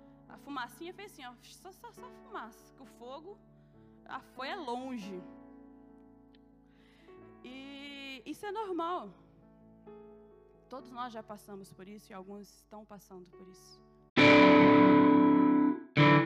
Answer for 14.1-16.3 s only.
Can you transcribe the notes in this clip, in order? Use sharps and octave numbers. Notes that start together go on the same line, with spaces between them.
C4 D4 E4 F#4 A4 D5
D3 E3